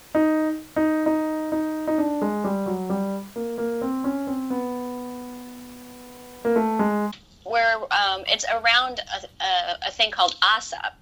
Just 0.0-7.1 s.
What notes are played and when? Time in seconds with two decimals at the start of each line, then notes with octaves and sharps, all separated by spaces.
0.15 D#4
0.76 D#4
1.06 D#4
1.52 D#4
1.87 D#4
1.98 D4
2.22 G#3
2.44 G3
2.66 F#3
2.90 G3
3.36 A#3
3.58 A#3
3.82 C4
4.04 C#4
4.27 C4
4.50 B3
6.45 A#3
6.56 A3
6.79 G#3